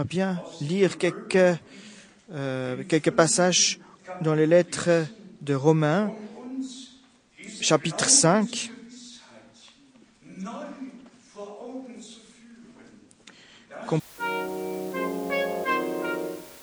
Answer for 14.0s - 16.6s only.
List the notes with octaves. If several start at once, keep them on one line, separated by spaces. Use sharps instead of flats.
F#2 D#3 F#3 A#4
F#2 F3 G#3 C5
C#5
F2 D#3 F#3 C5
A#4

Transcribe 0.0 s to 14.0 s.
bien lire quelques, euh, quelques passages dans les lettres de Romains, chapitre 5. Qu'on